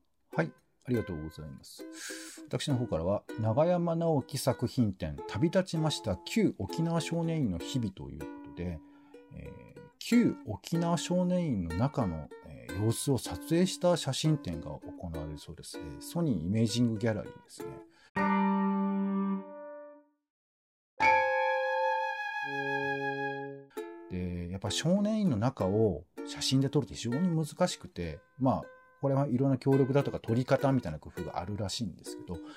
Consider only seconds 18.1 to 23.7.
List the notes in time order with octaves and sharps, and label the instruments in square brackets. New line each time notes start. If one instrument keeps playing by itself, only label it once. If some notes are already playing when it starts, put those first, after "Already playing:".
[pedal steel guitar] G3 [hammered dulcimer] D4 A#5
[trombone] C5 [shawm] G#5 [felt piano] A5 C#7 D7
[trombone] C#3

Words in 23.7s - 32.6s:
で、やっぱ少年院の中を写真で撮るって非常に難しくて、まあ、これはいろんな協力だとか撮り方みたいな工夫があるらしいんですけど、